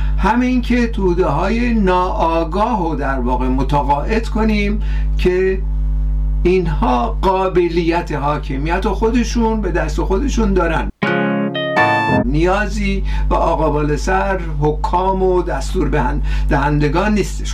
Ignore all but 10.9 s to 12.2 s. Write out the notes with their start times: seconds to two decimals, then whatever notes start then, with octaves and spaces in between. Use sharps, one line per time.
11.03 C#3 F3 G#3 C#4 F#6
11.55 D#5
11.76 A2 A#3 C#5 F#5 A5 A6
12.08 F1 G#2